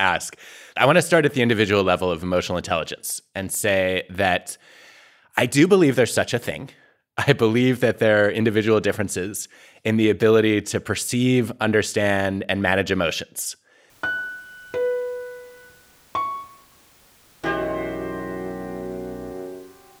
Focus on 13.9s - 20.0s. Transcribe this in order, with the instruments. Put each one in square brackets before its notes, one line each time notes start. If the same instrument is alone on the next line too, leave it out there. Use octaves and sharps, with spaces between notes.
[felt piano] F#6
B4
C#6
[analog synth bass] B1 [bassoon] F#2 [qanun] E3 D#5 [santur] F#4 G4 C5